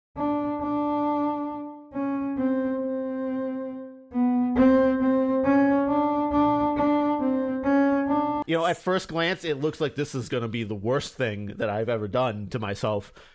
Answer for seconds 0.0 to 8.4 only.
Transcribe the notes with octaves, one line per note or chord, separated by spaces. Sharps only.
D4
D4
C#4
C4
C4
B3
C4
C4
C#4
D4
D4
D4
C4
C#4
D4